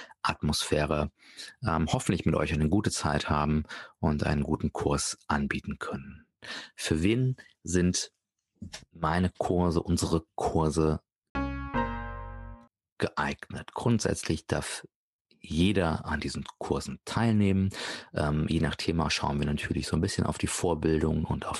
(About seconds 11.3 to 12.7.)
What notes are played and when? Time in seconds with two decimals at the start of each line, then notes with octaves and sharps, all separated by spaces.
11.35 C2 C#4
11.74 F#1 A#2 C5 A#5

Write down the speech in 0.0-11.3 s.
Atmosphäre ähm, hoffentlich mit euch eine gute Zeit haben und einen guten Kurs anbieten können. Für wen sind meine Kurse, unsere Kurse